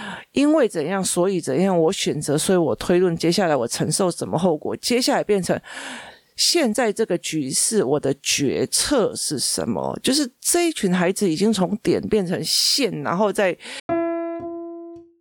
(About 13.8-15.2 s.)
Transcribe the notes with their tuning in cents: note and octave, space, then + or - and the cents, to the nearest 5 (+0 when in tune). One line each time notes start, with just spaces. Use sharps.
E4 +30
E4 +45